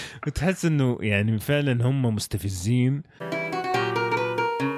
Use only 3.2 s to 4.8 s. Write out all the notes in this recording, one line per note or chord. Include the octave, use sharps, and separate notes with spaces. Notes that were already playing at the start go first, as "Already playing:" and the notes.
Already playing: C#3 E3 G3
E4
F#4
F#4
A#2 F#3 G4
A#4
A#4
B4
A#4
C#3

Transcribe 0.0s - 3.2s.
وتحس إنه يعني فعلا هم مستفزين